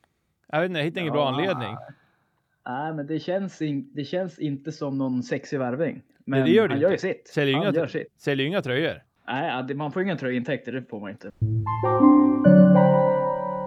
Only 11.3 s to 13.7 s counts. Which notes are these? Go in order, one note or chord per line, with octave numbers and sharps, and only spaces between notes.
A2
A5 C6
F#4 C5 G5 A#5 D6
C4 D4 C6
D3 F#3 C#5 D5 F#6
C5 C#5 G5 A#5 B5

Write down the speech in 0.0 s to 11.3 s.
Jag vet inte, jag hittar ingen bra Ja. anledning. Nej, men det känns, in, det känns inte som någon sexig värvning. Men det gör det han gör inte. ju sitt. Säljer han inga, gör sitt. säljer inga tröjor. Nej, det- man får inga tröjintäkter, det får man inte.